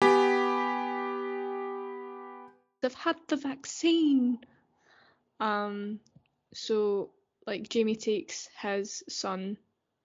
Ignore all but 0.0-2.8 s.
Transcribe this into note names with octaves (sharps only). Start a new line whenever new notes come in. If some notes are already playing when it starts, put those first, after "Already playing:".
B3 G4 G5 G#5 B5